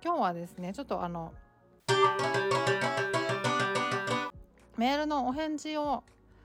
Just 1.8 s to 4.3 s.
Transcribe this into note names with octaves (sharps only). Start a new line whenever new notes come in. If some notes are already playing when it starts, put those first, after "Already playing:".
D4 G4
G3
C#4 E4
G3
C#4 E4
G3
C#4 E4
G3
C#4 E4
G3
B3 D4
G3
B3 D4
G3
B3 D4